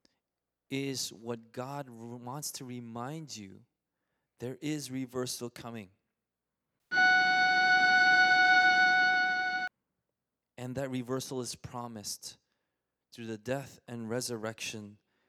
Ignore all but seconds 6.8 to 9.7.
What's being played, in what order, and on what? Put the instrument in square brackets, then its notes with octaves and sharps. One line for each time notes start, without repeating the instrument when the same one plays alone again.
[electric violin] F#5 F#6